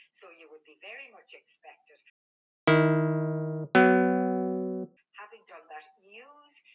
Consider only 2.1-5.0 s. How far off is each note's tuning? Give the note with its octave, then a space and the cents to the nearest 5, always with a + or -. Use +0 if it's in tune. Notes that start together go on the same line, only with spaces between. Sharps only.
D#3 +0 E4 -15
F#3 +20 B3 +20